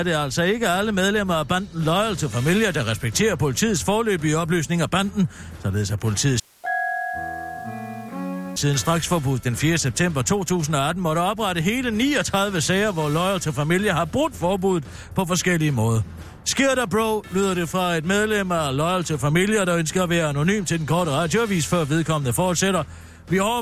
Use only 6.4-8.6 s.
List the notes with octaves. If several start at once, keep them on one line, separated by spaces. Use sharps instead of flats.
F5 F#5 G#6
E2
A#2 A3
F#3 C#4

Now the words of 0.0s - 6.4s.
det altså ikke alle medlemmer af banden Loyal to familier, der respekterer politiets forløbige opløsning af banden. Således har politiet